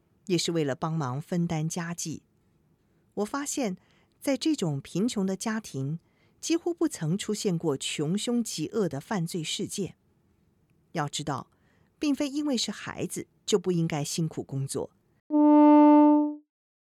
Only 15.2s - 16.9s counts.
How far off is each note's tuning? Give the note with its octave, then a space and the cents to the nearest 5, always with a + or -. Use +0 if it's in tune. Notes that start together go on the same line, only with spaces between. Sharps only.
D4 +25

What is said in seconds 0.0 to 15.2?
也是为了帮忙分担家计。我发现，在这种贫穷的家庭，几乎不曾出现过穷凶极恶的犯罪事件。要知道，并非因为是孩子就不应该辛苦工作，